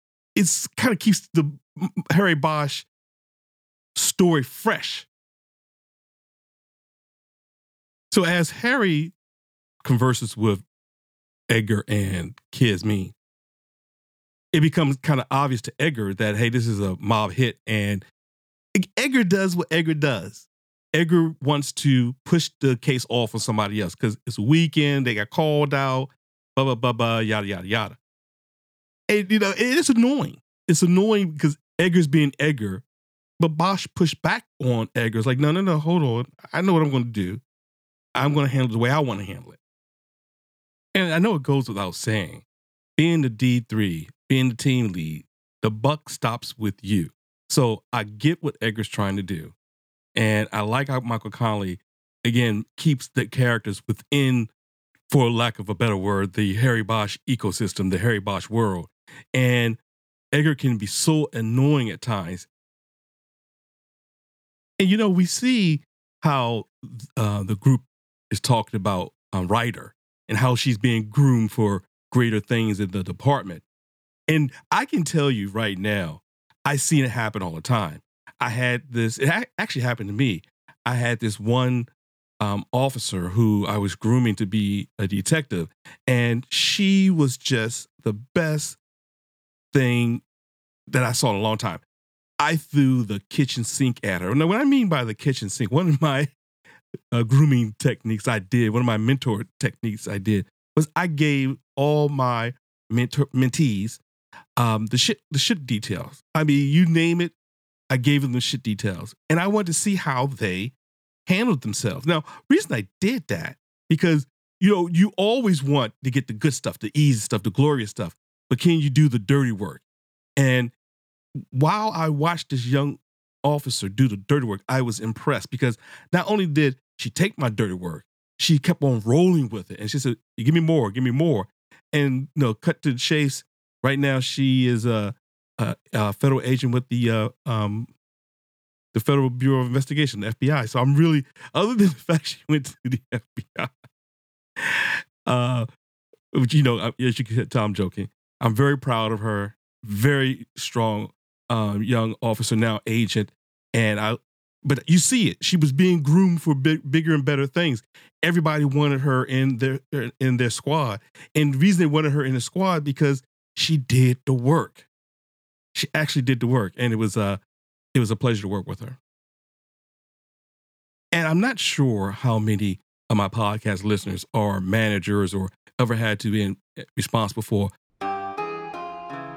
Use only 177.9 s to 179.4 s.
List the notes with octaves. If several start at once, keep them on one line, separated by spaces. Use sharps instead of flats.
G2 G4
E3 G#4
F2 F4
C#3 E3